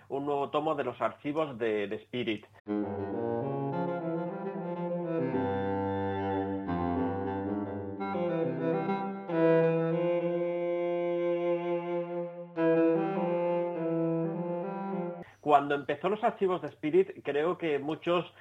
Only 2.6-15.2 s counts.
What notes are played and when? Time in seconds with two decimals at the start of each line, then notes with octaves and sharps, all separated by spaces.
2.68 G#2
2.83 G2
2.98 G2
3.12 A#2
3.41 C#3
3.72 F3
3.87 F3
4.00 E3
4.15 F3
4.25 F3
4.30 G3
4.45 G3
4.55 E3
4.60 F3
4.75 F3
4.90 F3
5.04 E3
5.19 C3
5.34 G2
6.67 F2
6.96 G2
7.25 G2
7.46 G#2
7.65 G2
7.99 G3
8.14 F3
8.29 E3
8.44 C3
8.59 E3
8.73 G3
8.88 G3
9.28 F3
9.32 E3
9.62 E3
9.91 F3
10.20 F3
12.57 E3
12.76 E3
12.95 G3
13.16 F3
13.75 E3
14.25 G3
14.33 F3
14.63 G3
14.92 F3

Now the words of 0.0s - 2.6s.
un nuevo tomo de los archivos de, de Spirit.